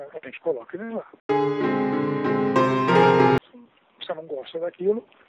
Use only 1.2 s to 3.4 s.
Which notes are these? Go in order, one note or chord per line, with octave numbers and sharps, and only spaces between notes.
D3 G#4
G#3 C4
D3
G#3 C4
C3 C5
F3 A#4
C4 G#4
A#4
C3 G#4